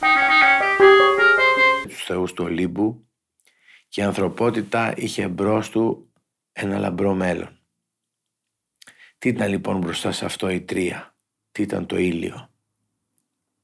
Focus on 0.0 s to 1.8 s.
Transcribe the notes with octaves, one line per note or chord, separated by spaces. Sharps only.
D#4 G5
C#4
G5
D#4
C#4 G5
G4 D#5
G4 G#4
C#5
G#4 A#4
C5 D#5
C#4 C5